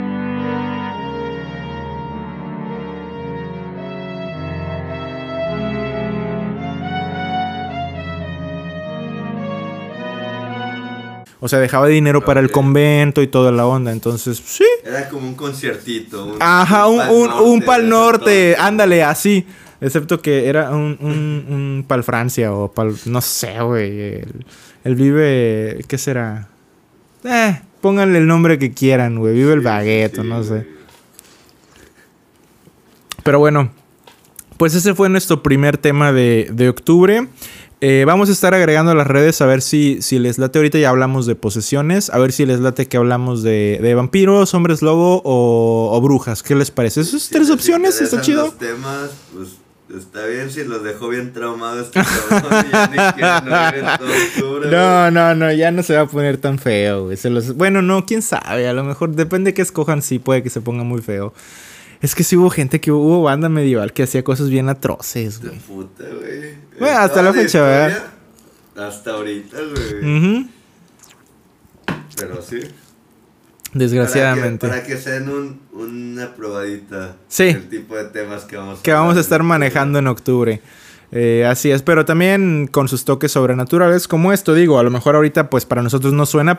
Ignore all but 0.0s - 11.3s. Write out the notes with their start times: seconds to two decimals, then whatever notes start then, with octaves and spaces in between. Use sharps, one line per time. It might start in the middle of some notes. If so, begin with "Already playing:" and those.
Already playing: G2 D3 G3 B3
0.41 A#4
0.97 D#2 C#3 F3 G#3
2.09 D#2 D3 F#3 A3
2.65 A#4
3.21 E2 C#3 F#3
3.78 E5
4.34 F2 C3 D#3
4.90 E5
5.46 C#2 C3 F3 G#3
6.58 F#2 C#3 E3 A3 F5
6.86 F#5
7.14 F#5
7.70 F2 C#3 E3 F5
7.99 E5
8.27 D#5
8.82 G#2 D#3 F#3 A#3
9.38 C#5
9.94 A#2 F#3 B3 D#5
10.51 F#5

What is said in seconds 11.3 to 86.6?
O sea, dejaba dinero para el convento y toda la onda. Entonces, sí. Era como un conciertito. Un, Ajá, un, pal un, un norte pal norte, ándale, así. Excepto que era un, un, un pal Francia o pal, no sé, güey. Él, él vive, ¿qué será? Eh, pónganle el nombre que quieran, güey. Vive el sí, no sé. Pero bueno, pues ese fue nuestro primer tema de, de octubre. Eh, vamos a estar agregando a las redes a ver si, si les late. Ahorita ya hablamos de posesiones. A ver si les late que hablamos de, de vampiros, hombres lobo o, o brujas. ¿Qué les parece? Esas tres opciones, está chido. los temas, pues está bien si los dejó bien traumados. No, no, no, ya no se va a poner tan feo. Se los... Bueno, no, quién sabe. A lo mejor depende que escojan, sí, puede que se ponga muy feo. Es que sí hubo gente que hubo banda medieval que hacía cosas bien atroces, De güey. puta, güey. Bueno, hasta la fecha, ¿verdad? Hasta ahorita, güey. Pero sí. Desgraciadamente. Para que, para que se den un, una probadita. Sí. El tipo de temas que vamos que vamos a estar manejando en octubre. Eh, así es, pero también con sus toques sobrenaturales como esto, digo, a lo mejor ahorita pues para nosotros no suena,